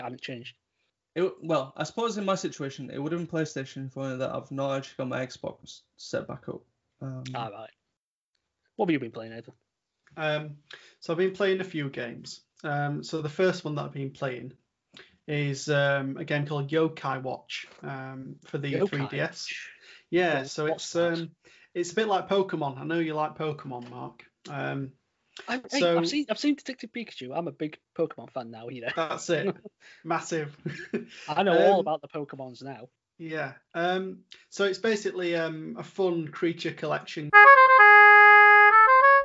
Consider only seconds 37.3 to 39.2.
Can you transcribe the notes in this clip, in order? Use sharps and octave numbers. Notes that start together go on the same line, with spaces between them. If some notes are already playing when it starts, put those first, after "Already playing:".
G#4
C#5
C5
C5
G#4
A4
C5
C#5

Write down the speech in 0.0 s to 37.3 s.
it hadn't changed? It, well, I suppose in my situation, it would have been PlayStation for that I've not actually got my Xbox set back up. Um, Ah, right. What have you been playing, Nathan? Um, so I've been playing a few games. Um, so the first one that I've been playing is um, a game called Yokai Watch um, for the Yokai 3DS. Yeah, so what's it's um, it's a bit like Pokemon. I know you like Pokemon, Mark. Um, I, hey, So- I've seen I've seen Detective Pikachu. I'm a big Pokemon fan now. You know, that's it, massive. I know all Um, about the Pokemons now. Yeah. Um, so it's basically um, a fun creature collection